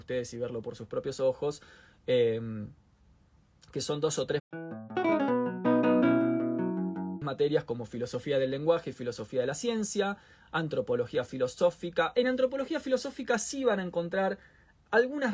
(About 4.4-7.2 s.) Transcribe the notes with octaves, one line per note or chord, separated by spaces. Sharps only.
E3
A2
A2
F#4
E4
G#3 D#4
C#4
B2 B3
F#3
B2 B3 D#4
F#3 B3 D#4
B2 C#4 E4
B2
B2
F#3
F#2
F#2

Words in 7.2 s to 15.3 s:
materias como filosofía del lenguaje y filosofía de la ciencia, antropología filosófica. En antropología filosófica sí van a encontrar algunas